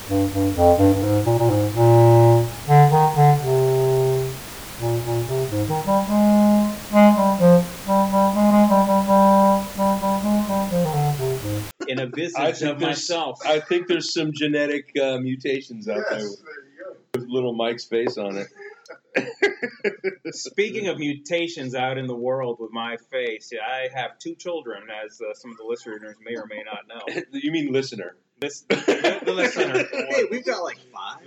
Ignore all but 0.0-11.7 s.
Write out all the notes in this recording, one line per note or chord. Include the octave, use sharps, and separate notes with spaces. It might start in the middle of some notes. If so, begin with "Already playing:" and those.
G2
G2
F2
G2
G2
G#2
A#2
A#2
G#2
A#2
D3
D#3
D3
C3
A#2
A#2
C3
G#2
D#3
G3
G#3
G#3
G3
F3
G3
G3
G#3
G#3
G3
G3
G3
G3
G3
G#3
G3
F3
D#3
D3
C3
G#2